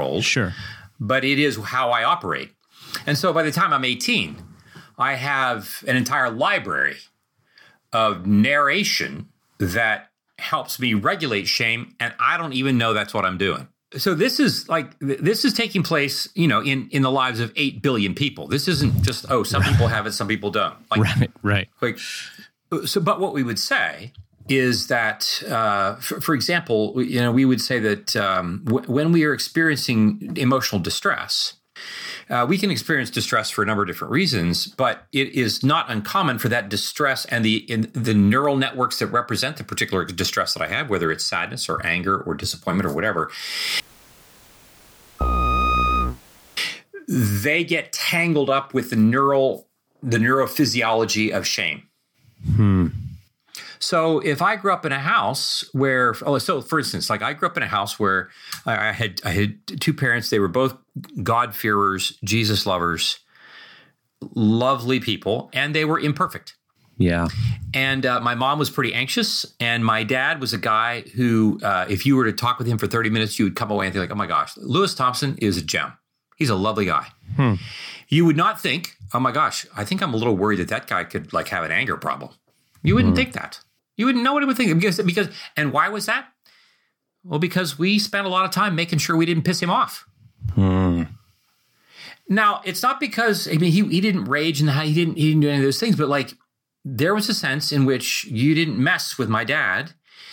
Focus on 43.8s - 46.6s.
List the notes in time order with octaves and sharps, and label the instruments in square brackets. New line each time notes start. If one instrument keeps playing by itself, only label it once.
[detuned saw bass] B1 [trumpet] D#6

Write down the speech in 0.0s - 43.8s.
old. Sure. But it is how I operate. And so by the time I'm 18, I have an entire library of narration that helps me regulate shame. And I don't even know that's what I'm doing. So this is like this is taking place, you know, in in the lives of eight billion people. This isn't just oh, some people have it, some people don't. Like, right, right. Like so, but what we would say is that, uh, for, for, example, you know, we would say that um, w- when we are experiencing emotional distress, uh, we can experience distress for a number of different reasons, but it is not uncommon for that distress and the the neural networks that represent the particular distress that I have, whether it's sadness or anger or disappointment or whatever,